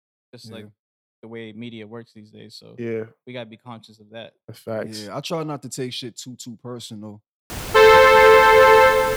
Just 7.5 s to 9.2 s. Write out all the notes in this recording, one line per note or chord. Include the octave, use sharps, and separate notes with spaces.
A4 C5